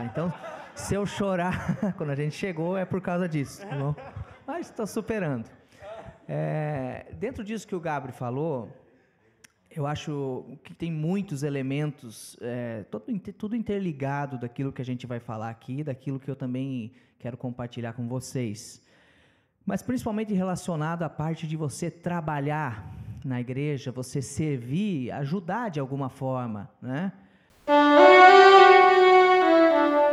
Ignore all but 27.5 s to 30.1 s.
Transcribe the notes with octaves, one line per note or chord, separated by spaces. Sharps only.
D4
F#4
G4
F#4
F#4
E4
D4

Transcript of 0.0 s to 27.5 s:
Então, se eu chorar quando a gente chegou, é por causa disso, tá bom? mas está superando. É, dentro disso que o Gabriel falou, eu acho que tem muitos elementos, é, todo, tudo interligado daquilo que a gente vai falar aqui, daquilo que eu também quero compartilhar com vocês. Mas principalmente relacionado à parte de você trabalhar na igreja, você servir, ajudar de alguma forma, né?